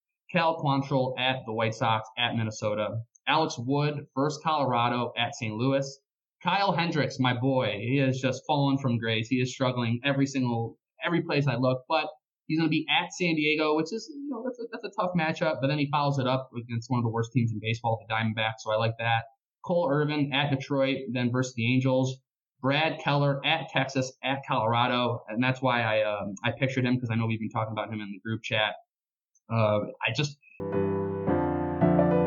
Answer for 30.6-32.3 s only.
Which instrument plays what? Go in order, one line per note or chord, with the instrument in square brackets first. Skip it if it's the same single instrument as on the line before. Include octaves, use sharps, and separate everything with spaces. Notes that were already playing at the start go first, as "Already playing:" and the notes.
Already playing: [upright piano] G2 E3
G2 E3 B4
F2 D3 F3 C5
F2 D3 F3 E5
D5
B4